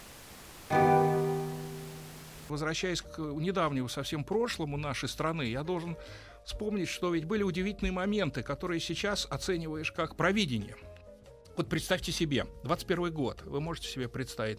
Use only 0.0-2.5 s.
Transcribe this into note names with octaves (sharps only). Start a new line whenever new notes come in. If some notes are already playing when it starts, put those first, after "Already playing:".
D#3 B3 G4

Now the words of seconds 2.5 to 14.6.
возвращаясь к недавнему совсем прошлому нашей страны, я должен вспомнить, что ведь были удивительные моменты, которые сейчас оцениваешь как провидение. Вот представьте себе, 21 год, вы можете себе представить,